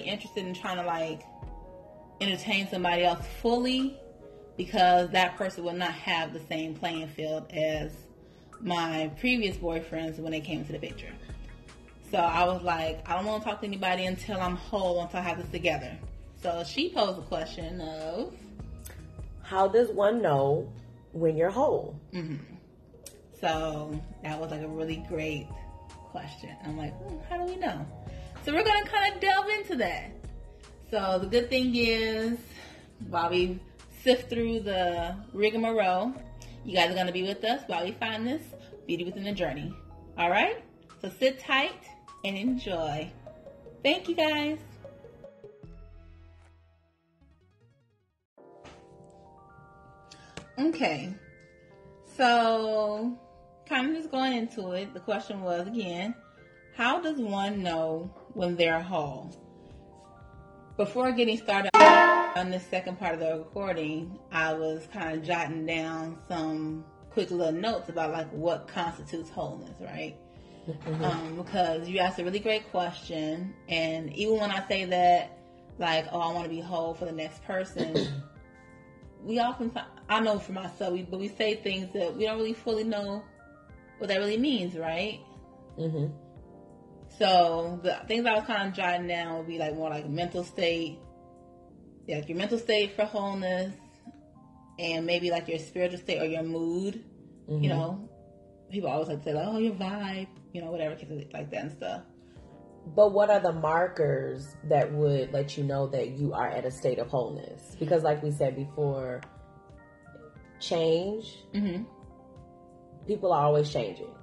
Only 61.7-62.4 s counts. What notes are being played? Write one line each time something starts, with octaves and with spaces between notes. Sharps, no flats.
A4
D#4
F4